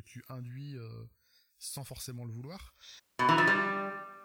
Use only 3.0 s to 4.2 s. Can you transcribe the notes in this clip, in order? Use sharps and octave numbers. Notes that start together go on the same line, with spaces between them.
B2
E3
F3
G3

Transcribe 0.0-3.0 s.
tu induis sans forcément le vouloir.